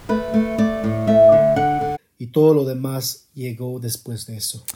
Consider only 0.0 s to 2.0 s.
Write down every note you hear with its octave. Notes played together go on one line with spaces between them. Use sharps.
A3 B4
A3
A3 D5
A2
A3 E5
D3
D3 F#5
D3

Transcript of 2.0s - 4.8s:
y todo lo demás llegó después de eso.